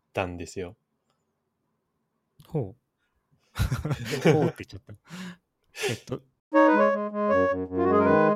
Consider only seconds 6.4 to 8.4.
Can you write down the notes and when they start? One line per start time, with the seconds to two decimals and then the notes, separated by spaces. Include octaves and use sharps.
6.54 D#4 C#5
6.67 B4
6.73 G#3
6.79 C#5
6.92 G#3
7.11 G#3
7.29 F#2 C#5
7.48 F#2
7.68 F#2
7.77 F4
7.84 F#4
7.87 G#3 G#4
7.98 A#4
8.05 D#3 B4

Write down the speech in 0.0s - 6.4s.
たんですよ。ほう。ほうって言っちゃった。えっと、